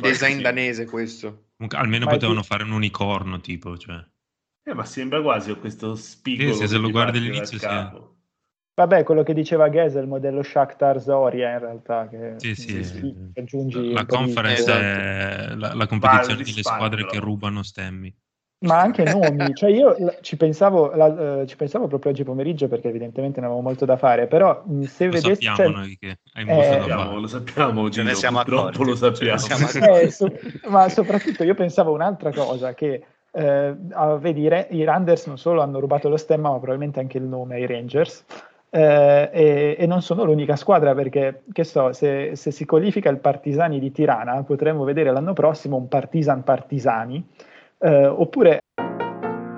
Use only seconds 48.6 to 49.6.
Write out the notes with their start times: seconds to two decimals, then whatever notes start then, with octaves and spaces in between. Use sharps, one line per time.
48.78 A#2 F3 G#3 C#4 E4 A#4
49.00 A#4
49.22 C2 A#2 F3 A#3 A4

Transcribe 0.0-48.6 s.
design sì. danese questo. Comunque, almeno Ma potevano più- fare un unicorno, tipo, cioè. Eh, ma sembra quasi questo spigolo. Sì, se lo guardi all'inizio, sì. Vabbè, quello che diceva Ges è il modello Shakhtar Zoria in realtà. Che, Sì, sì, sì. aggiungi La di- conference Esatto. è la, la competizione delle squadre risparmio. che rubano stemmi. Ma anche nomi, cioè io ci pensavo, la- eh, ci pensavo proprio oggi pomeriggio perché evidentemente ne avevo molto da fare, però mh, se Lo vedessi... sappiamo cioè, noi che hai Eh, molto da Sappiamo, fare. lo sappiamo, Ce ne siamo purtroppo accorti, lo sappiamo. siamo accorti. Eh, so- ma soprattutto io pensavo un'altra cosa, che eh, vedi, i Ra- i Randers non solo hanno rubato lo stemma, ma probabilmente anche il nome ai Rangers. eh, e, e non sono l'unica squadra perché, che so, se, se si qualifica il Partisani di Tirana, potremmo vedere l'anno prossimo un Partisan Partisani. Eh, oppure